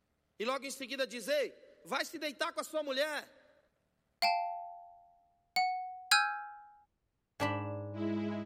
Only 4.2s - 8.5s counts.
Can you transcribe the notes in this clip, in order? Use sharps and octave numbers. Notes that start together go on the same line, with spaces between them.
F5 G5 A5
F#5
G#5 E6 F6 G6 G#6
G#2 D4 B5
G#3 E4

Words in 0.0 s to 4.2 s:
e logo em seguida diz: Ei, vai se deitar com a sua mulher.